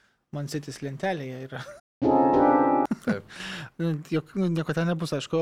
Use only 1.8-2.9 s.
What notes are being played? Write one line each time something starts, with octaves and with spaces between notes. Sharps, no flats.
C4 C#4 D#4 F4 G#4 A4
C4 D4 F4 G4 G#4 B4